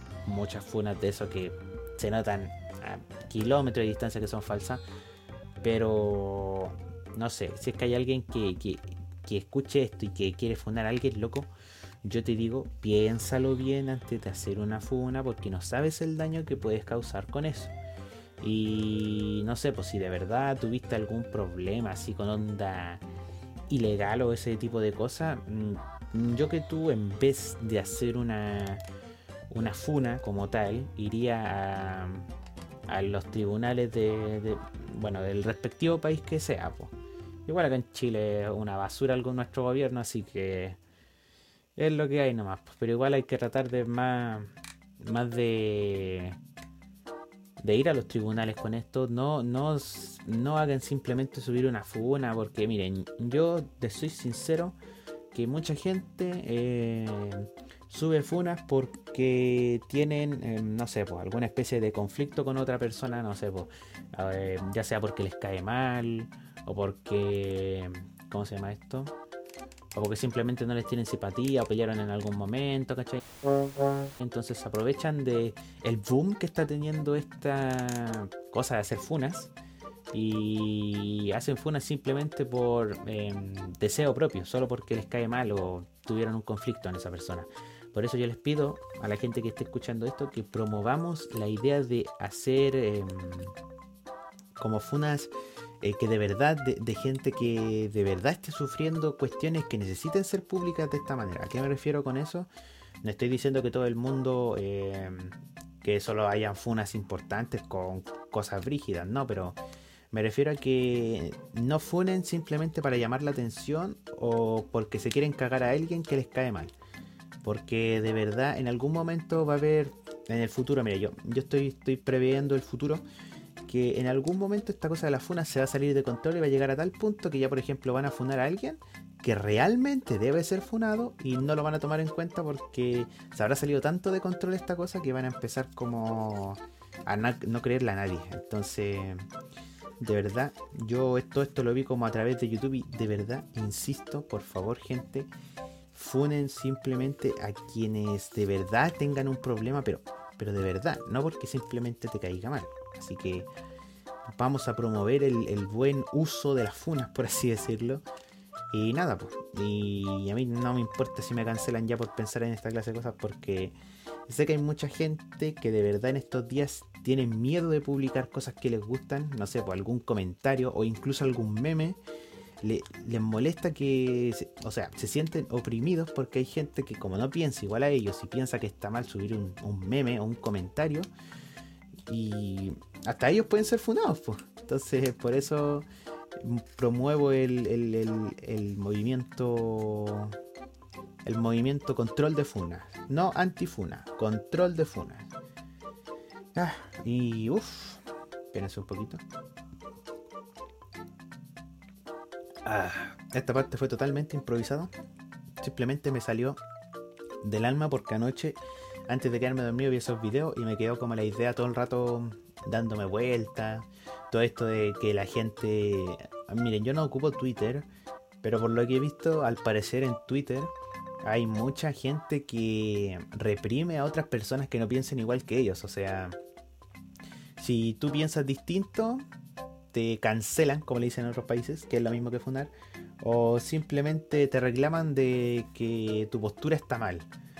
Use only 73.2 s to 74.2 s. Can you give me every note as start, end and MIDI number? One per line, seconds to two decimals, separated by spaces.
73.43 73.64 49
73.77 74.03 49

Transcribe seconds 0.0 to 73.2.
muchas funas de eso que se notan a kilómetros de distancia que son falsas, pero no sé, si es que hay alguien que, que escuche esto y que quiere funar a alguien, loco, yo te digo, piénsalo bien antes de hacer una funa porque no sabes el daño que puedes causar con eso. Y no sé, pues si de verdad tuviste algún problema así con onda ilegal o ese tipo de cosas, mm, yo que tú en vez de hacer una, una funa como tal, iría a, a los tribunales de, bueno, del respectivo país que sea. Pues. Igual acá en Chile es una basura algo nuestro gobierno, así que es lo que hay nomás. Pero igual hay que tratar de más, más de, de ir a los tribunales con esto. No, no, no hagan simplemente subir una funa, porque miren, yo te soy sincero que mucha gente eh, sube funas porque tienen, eh, no sé, alguna especie de conflicto con otra persona, no sé, ya sea porque les cae mal o porque, ¿cómo se llama esto? O porque simplemente no les tienen simpatía o pelearon en algún momento, ¿cachai?